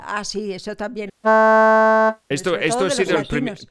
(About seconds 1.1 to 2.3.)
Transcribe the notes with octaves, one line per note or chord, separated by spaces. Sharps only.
A3